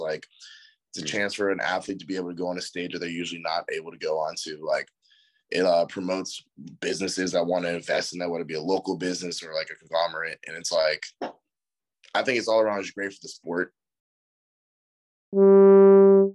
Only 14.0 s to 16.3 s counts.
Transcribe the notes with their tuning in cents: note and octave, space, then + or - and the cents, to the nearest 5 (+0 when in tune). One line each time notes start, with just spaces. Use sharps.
G3 +0